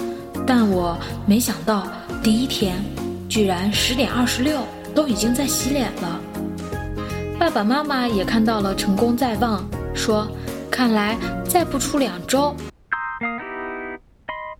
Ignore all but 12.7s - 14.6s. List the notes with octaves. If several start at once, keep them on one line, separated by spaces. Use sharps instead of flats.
A#5 C6 D#6 E6 G6
A#3 F5 D#6
B3 D#4 E4 G4
D#5 B5 C6